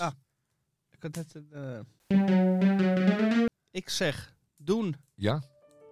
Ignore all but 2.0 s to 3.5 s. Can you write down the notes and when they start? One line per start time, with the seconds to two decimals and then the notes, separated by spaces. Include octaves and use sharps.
2.10 G3
2.28 F#3
2.61 G3
2.79 F#3
2.97 F#3
3.07 G#3
3.19 A3
3.31 A#3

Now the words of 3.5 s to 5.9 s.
ik zeg, doen Ja?